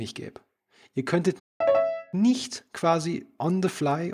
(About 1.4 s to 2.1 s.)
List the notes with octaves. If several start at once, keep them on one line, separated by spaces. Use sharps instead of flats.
E5
C#5
E5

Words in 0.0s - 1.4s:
nicht gäbe. Ihr könntet